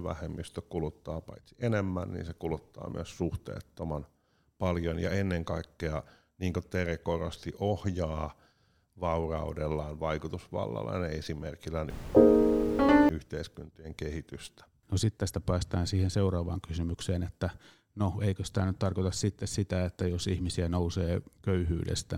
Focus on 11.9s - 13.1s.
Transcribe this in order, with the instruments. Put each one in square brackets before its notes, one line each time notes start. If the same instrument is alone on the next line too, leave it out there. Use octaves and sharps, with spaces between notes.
[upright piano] A#3 D#4 G#4 C5
[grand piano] C#4
D4